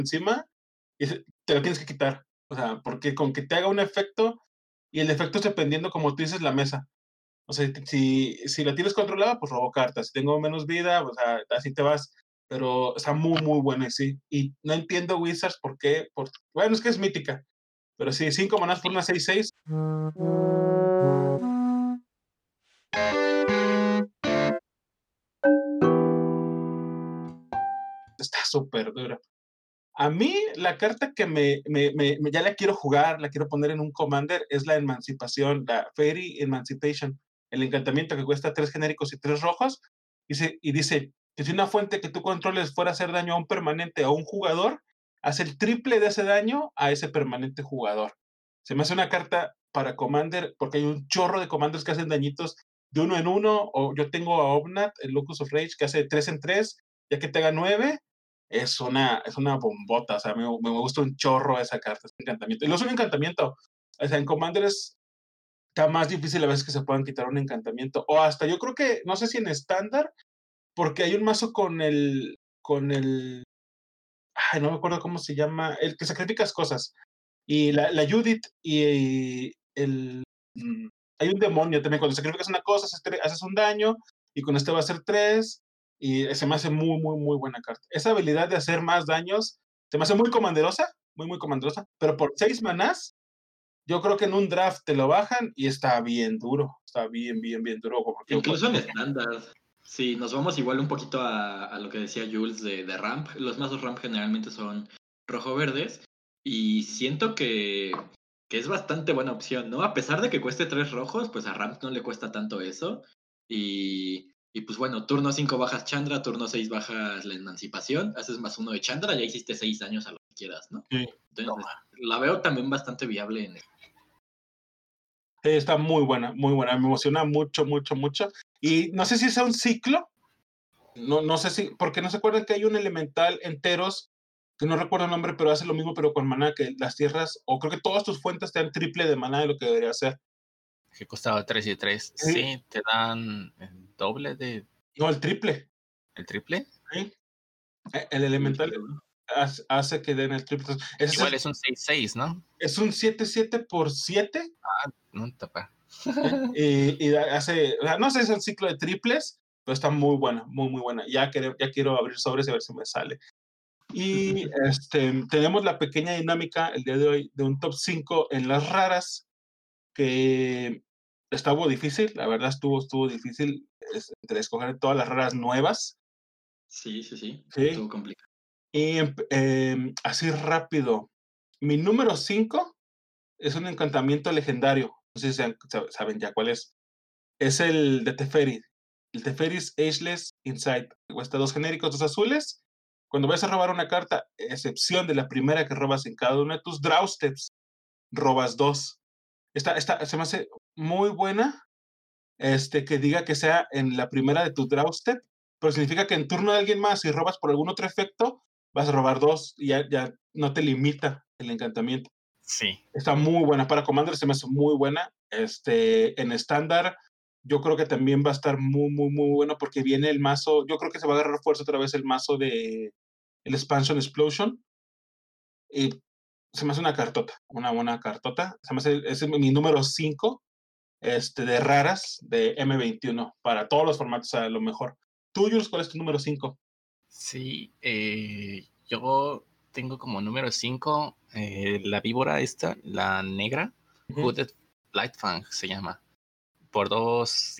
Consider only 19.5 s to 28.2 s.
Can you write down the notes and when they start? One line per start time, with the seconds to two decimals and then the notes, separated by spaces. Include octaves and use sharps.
19.67 D#3
20.18 E3 F#3
21.00 C#3
21.40 B3
22.94 G#4 C5 D#5 G#5
23.12 D4 G4 B4
23.49 G#3
24.25 A3 D4 F4 C5 E5
25.44 D4 C#5
25.81 E3 B3 G4 A#4 C#6
27.53 G5